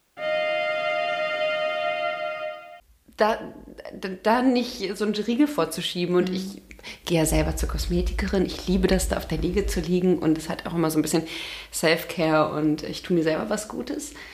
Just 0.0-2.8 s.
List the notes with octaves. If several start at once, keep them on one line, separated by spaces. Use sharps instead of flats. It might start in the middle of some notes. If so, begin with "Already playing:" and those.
D#5 F5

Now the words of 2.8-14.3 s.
da, da, da nicht so einen Riegel vorzuschieben. Und mhm. ich gehe ja selber zur Kosmetikerin. Ich liebe das, da auf der Liege zu liegen. Und es hat auch immer so ein bisschen Self-Care und ich tue mir selber was Gutes.